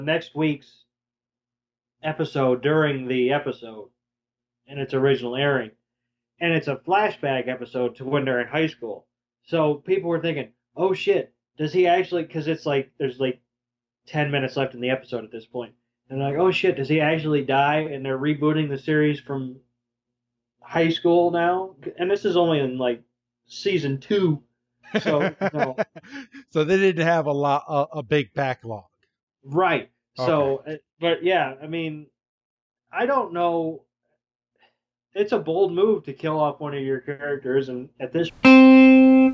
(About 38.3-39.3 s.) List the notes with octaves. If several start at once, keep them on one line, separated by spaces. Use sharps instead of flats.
C4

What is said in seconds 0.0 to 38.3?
next week's episode during the episode in its original airing. And it's a flashback episode to when they're in high school. So people were thinking, oh shit, does he actually, because it's like, there's like 10 minutes left in the episode at this. And they're like, oh shit, does he actually die? And they're rebooting the series from high school now. And this is only in like season two. So, no. so they didn't have a lot, a, a big backlog. Right. So, uh, but yeah, I mean, I don't know. It's a bold move to kill off one of your characters, and at this